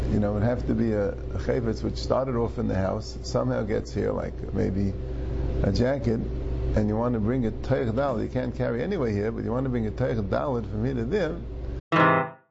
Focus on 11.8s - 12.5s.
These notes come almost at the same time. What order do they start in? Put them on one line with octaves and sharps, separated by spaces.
E3 G#2 C3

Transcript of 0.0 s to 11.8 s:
You know, it would have to be a, a which started off in the house, somehow gets here, like maybe a jacket, and you want to bring a Teich Dalit, you can't carry anyway here, but you want to bring a Teich Dalit from here to there,